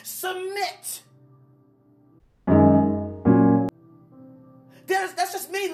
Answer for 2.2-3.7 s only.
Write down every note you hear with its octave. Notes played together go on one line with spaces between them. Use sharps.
F#2 D#3 G#3
A#2 F#3 C#4